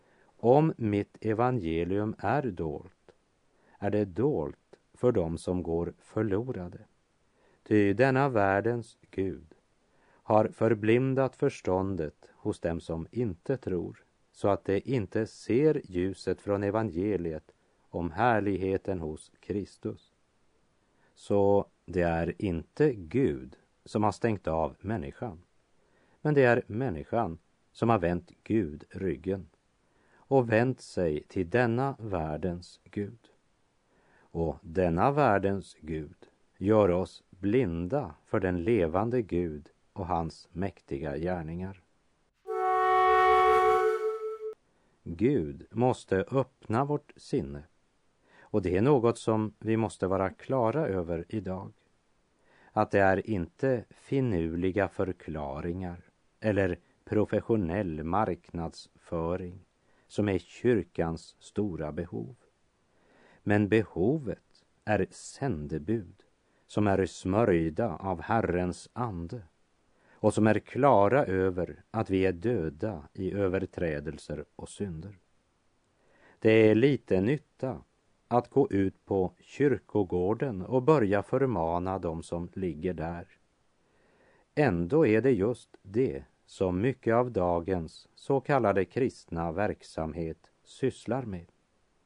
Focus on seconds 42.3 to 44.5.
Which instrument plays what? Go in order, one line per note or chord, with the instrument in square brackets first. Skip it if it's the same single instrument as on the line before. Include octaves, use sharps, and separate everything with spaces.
[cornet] F#4 [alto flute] A4